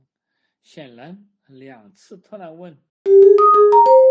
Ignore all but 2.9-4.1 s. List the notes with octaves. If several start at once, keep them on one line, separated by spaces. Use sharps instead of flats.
G4
G#4
D#6
G#4
A#5
C5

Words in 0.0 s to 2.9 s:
显然两次突然问